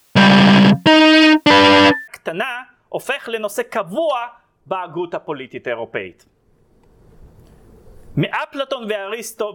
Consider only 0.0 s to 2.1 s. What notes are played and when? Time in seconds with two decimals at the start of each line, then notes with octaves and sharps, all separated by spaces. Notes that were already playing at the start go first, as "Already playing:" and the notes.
0.16 C#2 G3
0.87 D#4
1.47 D4 B4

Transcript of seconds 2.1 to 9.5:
קטנה הופך לנושא קבוע בהגות הפוליטית האירופאית. מאפלטון ואריסטו